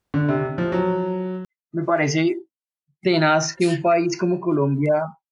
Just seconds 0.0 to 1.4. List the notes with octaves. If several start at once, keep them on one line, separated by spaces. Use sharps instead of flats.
D3
C3
F3
F#3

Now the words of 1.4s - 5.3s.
me parece tenaz que un país como Colombia,